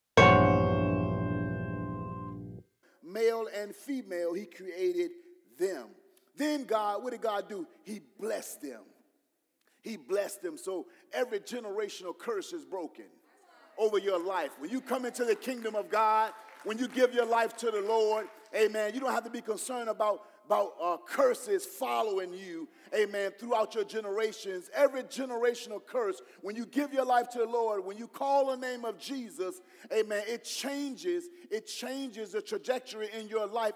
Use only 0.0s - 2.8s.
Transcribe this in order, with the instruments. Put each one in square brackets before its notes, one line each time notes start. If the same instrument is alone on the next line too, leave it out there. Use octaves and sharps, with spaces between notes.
[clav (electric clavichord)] A#1 G2 [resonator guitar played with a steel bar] E2 C#5 F#5 [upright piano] C5 [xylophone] C#6 C#7